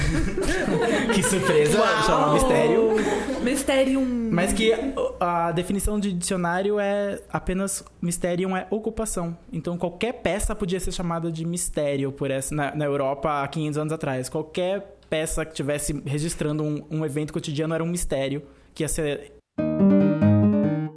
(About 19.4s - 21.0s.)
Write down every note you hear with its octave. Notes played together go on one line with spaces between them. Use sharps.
D#2 D#4
G3
D4
D#3
G#2 D#4
G#3
D4
D#3